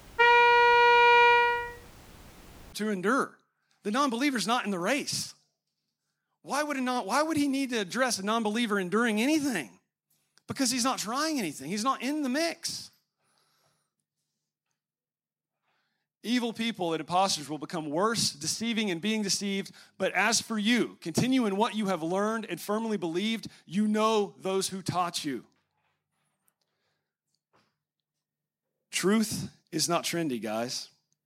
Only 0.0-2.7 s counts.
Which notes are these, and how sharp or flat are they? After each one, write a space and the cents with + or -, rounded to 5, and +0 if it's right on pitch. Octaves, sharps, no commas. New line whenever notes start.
A#4 +45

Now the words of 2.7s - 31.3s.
to endure. The non believer's not in the race. Why would, not, why would he need to address a non believer enduring anything? Because he's not trying anything, he's not in the mix. Evil people and impostors will become worse, deceiving and being deceived. But as for you, continue in what you have learned and firmly believed. You know those who taught you. Truth is not trendy, guys.